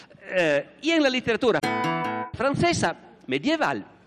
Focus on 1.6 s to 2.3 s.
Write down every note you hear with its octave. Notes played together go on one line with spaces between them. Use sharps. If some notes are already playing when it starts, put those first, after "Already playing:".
A2 B3
E3
A2